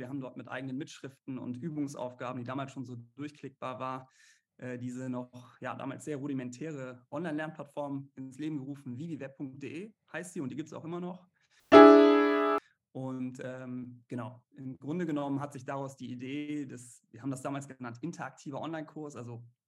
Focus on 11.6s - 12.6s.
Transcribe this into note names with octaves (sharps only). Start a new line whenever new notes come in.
D4 E4 G#4